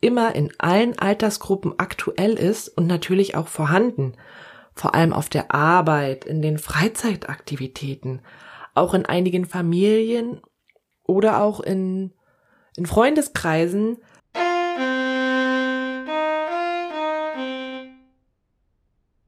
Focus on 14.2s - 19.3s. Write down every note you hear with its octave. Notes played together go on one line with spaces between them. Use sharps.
F4
C4
D#4
F4
D#4
C4